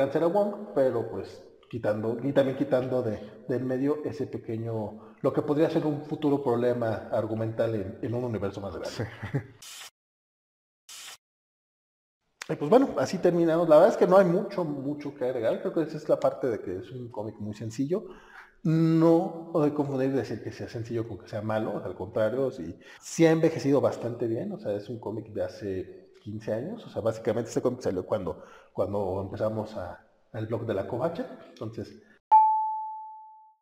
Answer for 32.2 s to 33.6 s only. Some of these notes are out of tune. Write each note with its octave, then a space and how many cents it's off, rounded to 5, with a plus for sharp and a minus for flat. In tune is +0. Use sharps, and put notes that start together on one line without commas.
A5 -20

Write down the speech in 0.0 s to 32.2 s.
cáncer a Wong, pero pues quitando, y también quitando de, del medio ese pequeño, lo que podría ser un futuro problema argumental en, en un universo más grande. Y pues bueno, así terminamos. La verdad es que no hay mucho, mucho que agregar. Creo que esa es la parte de que es un cómic muy sencillo. No de confundir decir que sea sencillo con que sea malo, al contrario, sí, sí ha envejecido bastante bien. O sea, es un cómic de hace 15 años. O sea, básicamente este cómic salió cuando, cuando empezamos a, al blog de la covacha. Entonces,